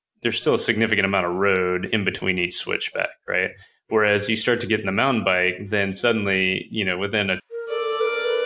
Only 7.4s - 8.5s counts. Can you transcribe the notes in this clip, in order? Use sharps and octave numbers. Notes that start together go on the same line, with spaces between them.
A#4
A4 D5
A4
B4
A#4
B4